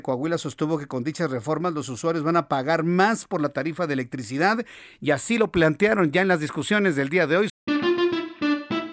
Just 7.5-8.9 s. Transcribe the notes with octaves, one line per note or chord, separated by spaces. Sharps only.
D4
F4
F4
E4
D4
E4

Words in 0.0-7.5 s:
Coahuila, sostuvo que con dichas reformas los usuarios van a pagar más por la tarifa de electricidad y así lo plantearon ya en las discusiones del día de hoy